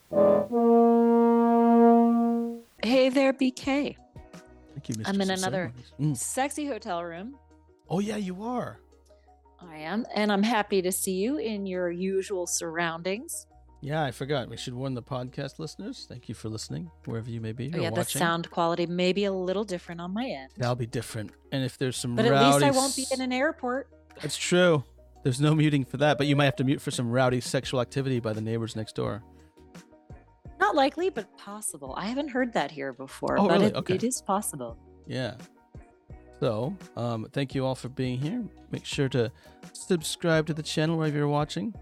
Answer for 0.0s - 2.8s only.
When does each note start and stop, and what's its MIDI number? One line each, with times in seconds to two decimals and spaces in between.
0.12 0.38 40
0.12 0.38 45
0.12 0.38 50
0.12 0.38 56
0.12 0.38 74
0.51 2.57 58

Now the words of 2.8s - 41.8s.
Hey there, BK. Thank you, Mr. I'm in another Mm. sexy hotel room. Oh yeah, you are. I am, and I'm happy to see you in your usual surroundings. Yeah, I forgot. We should warn the podcast listeners. Thank you for listening, wherever you may be. Oh, or yeah, the sound quality may be a little different on my end. That'll be different. And if there's some But at least I won't be in an airport. That's true. There's no muting for that, but you might have to mute for some rowdy sexual activity by the neighbors next door. Not likely, but possible. I haven't heard that here before, Oh, but really? it, Okay. it is possible. Yeah. So, um, thank you all for being here. Make sure to subscribe to the channel wherever you're watching.